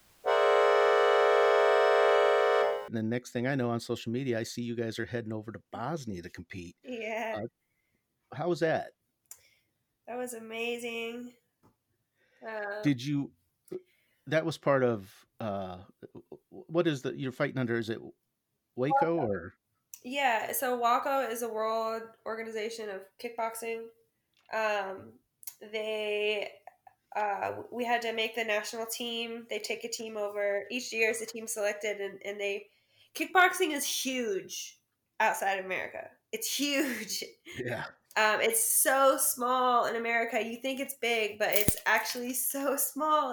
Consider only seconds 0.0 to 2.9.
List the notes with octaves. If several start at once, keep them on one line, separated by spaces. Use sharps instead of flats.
G#4 A#4 C5 D5 E5 F#5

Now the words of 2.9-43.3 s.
And the next thing I know on social media, I see you guys are heading over to Bosnia to compete. Yeah. Uh, how was that? That was amazing. Uh, Did you? That was part of uh, what is the you're fighting under? Is it WAKO or yeah, so WAKO is a world organization of kickboxing. Um, they uh, we had to make the national team. They take a team over each year. Is a team selected, and, and they kickboxing is huge outside of America. It's huge. Yeah. Um, it's so small in America. You think it's big, but it's actually so small.